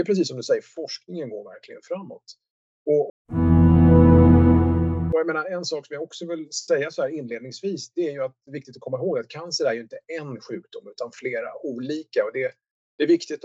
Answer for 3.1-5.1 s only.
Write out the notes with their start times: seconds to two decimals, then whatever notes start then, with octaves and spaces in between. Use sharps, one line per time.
3.31 F1 F2 E3 B3